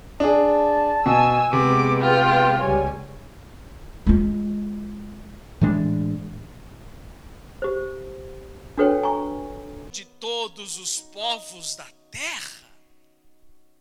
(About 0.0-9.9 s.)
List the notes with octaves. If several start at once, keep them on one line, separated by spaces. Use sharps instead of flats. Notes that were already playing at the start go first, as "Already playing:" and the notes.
D4 G#4 A5
B2 G#5 E6
C3 G#3 B3 D6
F4 G5
C#2 G3 C#5 G#5
G#3 F4
A2 E3 G#3 D4
G4 C5
D4 F#4 A4 B4 C#5 G5
G#5 A#5 C#6